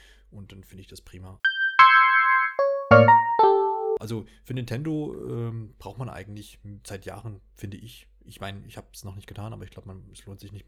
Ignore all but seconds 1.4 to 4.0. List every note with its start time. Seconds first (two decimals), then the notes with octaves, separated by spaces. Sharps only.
1.45 G6
1.79 C6 E6 G6 G#6 C7 C#7
2.59 C#5
2.91 A2 A#3 C#5 D5 C#6 F6
3.08 A#5
3.39 G4 A4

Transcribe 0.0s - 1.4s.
Und dann finde ich das prima.